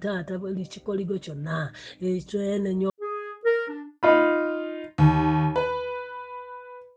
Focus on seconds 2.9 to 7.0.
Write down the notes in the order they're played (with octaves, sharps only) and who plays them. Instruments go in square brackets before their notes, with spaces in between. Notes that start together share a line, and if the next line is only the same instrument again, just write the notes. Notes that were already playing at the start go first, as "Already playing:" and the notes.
[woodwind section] G#4
A#4
D4
[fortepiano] D#4 F4 B5
[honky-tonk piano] D#2
B4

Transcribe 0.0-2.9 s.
taata buli kikoligo kyonna ekyenenya